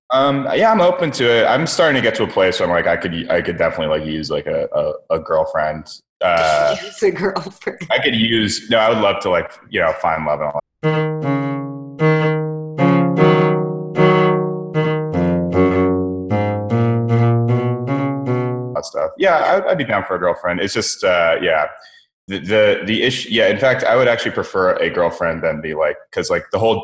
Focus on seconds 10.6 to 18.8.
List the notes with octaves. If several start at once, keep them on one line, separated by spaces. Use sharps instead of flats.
D#3
C#3
D#3
C#3 F3
D#3 F#3
D#3 F#3
D#3
F2
F#2
G#2
A#2
A#2
B2
C#3
B2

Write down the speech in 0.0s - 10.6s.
Um, yeah, I'm open to it. I'm starting to get to a place where I'm like, I could, I could definitely like use like a, a, a girlfriend. Uh, Use a girlfriend. I could use, no, I would love to like, you know, find love and all